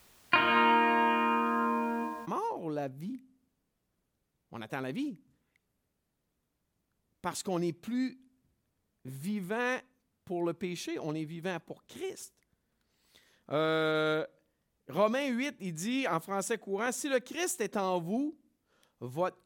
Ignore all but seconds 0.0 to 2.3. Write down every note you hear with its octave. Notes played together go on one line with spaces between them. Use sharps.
A#3 D#4 F4